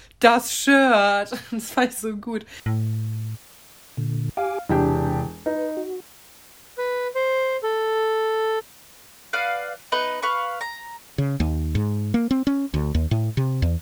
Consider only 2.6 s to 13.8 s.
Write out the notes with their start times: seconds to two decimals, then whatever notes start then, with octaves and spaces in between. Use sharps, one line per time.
2.66 A2
3.97 A#2 D3
4.37 G4 F5 G#5 D6
4.69 E1 C3 D4 G4
5.46 D#4 B4
5.77 F#4
6.78 B4
7.15 C5
7.63 A4
9.33 B4 D5 F5 F#5
9.92 B3 D#4 B4
10.23 B4 F5 C#6
10.61 A#5
11.18 C#3
11.40 D#2
11.75 G#2
12.14 A#3
12.31 C4
12.47 C#4
12.74 D2
12.95 D#2
13.11 A2
13.37 C3
13.62 E2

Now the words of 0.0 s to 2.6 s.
das Shirt. Das fand ich so gut.